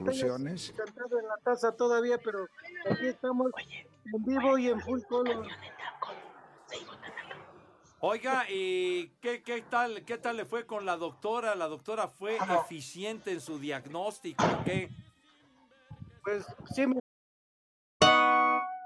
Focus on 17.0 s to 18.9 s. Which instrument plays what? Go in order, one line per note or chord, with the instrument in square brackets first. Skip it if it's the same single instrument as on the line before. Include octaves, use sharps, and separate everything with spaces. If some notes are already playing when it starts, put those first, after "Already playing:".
[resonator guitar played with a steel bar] B3 D#4 D#5 [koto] F#5 [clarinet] C#6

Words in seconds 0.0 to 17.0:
conclusiones. estés sentado en la taza todavía, pero aquí estamos en vivo y en full color. Oiga, ¿y qué, qué tal, qué tal le fue con la doctora? ¿La doctora fue eficiente en su diagnóstico? ¿Qué? Pues sí me